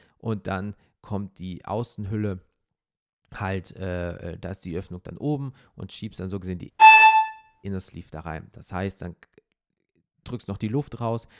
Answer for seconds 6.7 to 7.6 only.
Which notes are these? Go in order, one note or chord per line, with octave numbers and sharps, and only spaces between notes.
A5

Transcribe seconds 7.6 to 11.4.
Inner Sleeve da rein. Das heißt, dann drückst noch die Luft raus.